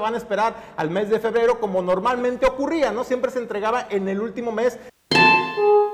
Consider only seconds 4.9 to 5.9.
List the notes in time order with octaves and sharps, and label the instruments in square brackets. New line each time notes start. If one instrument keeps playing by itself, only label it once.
[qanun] A5 C6
[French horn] G#4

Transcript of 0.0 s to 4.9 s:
van a esperar al mes de febrero como normalmente ocurría, ¿no? Siempre se entregaba en el último mes